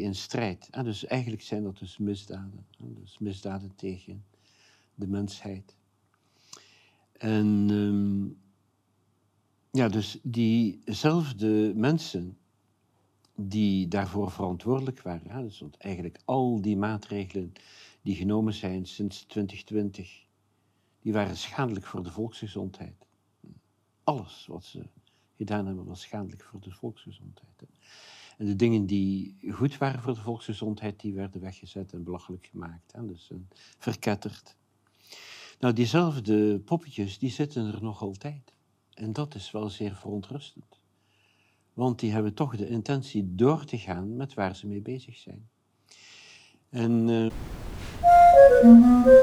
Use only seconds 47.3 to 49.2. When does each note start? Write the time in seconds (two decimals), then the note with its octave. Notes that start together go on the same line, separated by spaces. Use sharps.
48.04 F5
48.35 C#5
48.49 B4
48.62 A#3
48.80 B3
49.05 C5